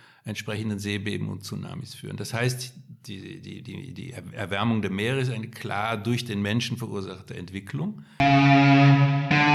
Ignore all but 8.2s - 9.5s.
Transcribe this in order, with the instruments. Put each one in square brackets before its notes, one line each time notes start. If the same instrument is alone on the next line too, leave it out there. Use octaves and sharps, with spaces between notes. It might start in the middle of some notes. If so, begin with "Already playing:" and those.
Already playing: [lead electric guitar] C#3
D3